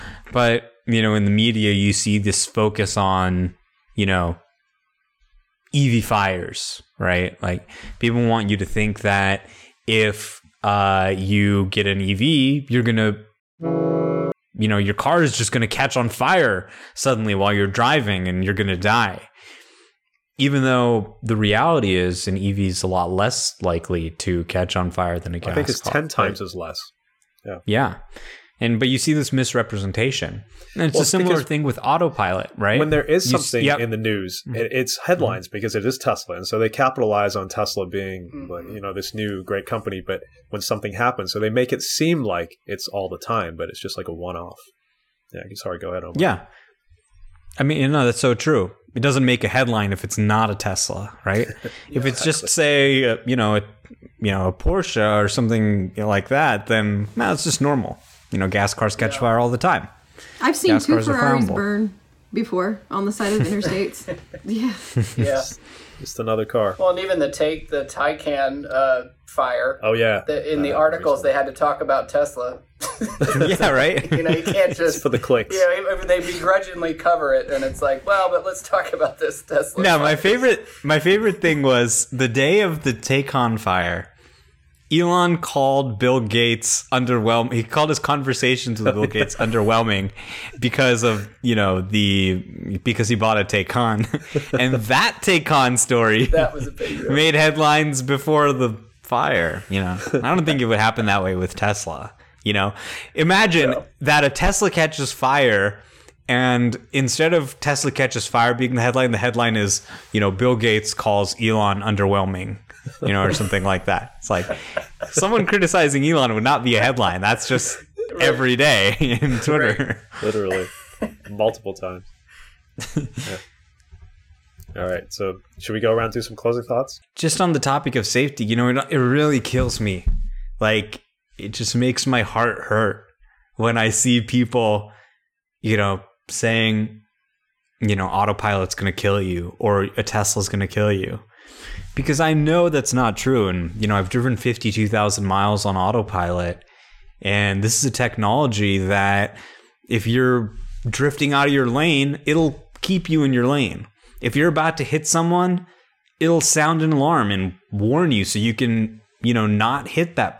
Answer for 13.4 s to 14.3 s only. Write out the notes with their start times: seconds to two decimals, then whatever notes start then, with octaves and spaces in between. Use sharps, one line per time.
13.62 F#2 C#3 E3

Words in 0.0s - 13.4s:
But, you know, in the media, you see this focus on, you know, EV fires, right? Like people want you to think that if uh, you get an EV, you're going to,